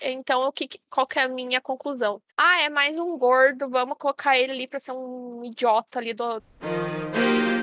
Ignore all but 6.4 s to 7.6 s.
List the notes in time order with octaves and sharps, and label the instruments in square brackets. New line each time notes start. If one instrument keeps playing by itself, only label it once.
[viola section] D#3 F3
F#3 A#3 D#4 F4 G4 C5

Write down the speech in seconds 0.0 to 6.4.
Então, o que, qual que é a minha conclusão? Ah, é mais um gordo, vamos colocar ele ali pra ser um idiota ali do,